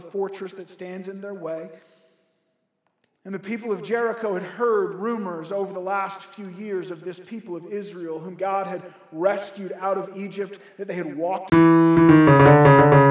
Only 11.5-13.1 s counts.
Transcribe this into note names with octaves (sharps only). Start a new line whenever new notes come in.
E3
E3
D#3
C#3
C#3
D3
C#3
D3
C#3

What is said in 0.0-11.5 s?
fortress that stands in their way. And the people of Jericho had heard rumors over the last few years of this people of Israel, whom God had rescued out of Egypt, that they had walked